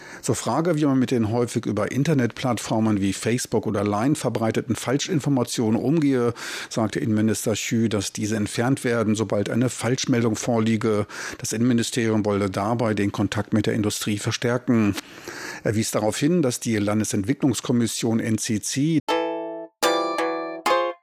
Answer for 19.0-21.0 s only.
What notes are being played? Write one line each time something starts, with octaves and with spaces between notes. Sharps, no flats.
E3 A4
E3 F3 G3 D5 D6
E3 F#3
F4 G#4 C5 C#5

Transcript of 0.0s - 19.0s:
Zur Frage, wie man mit den häufig über Internetplattformen wie Facebook oder Line verbreiteten Falschinformationen umgehe, sagte Innenminister Xu, dass diese entfernt werden, sobald eine Falschmeldung vorliege. Das Innenministerium wolle dabei den Kontakt mit der Industrie verstärken. Er wies darauf hin, dass die Landesentwicklungskommission NCC